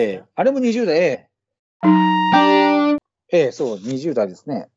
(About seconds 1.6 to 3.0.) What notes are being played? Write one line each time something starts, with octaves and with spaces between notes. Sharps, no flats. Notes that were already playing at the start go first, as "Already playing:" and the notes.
F#3 D#4 A#5
D4 G4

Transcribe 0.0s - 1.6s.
ええあれも20代、ええ。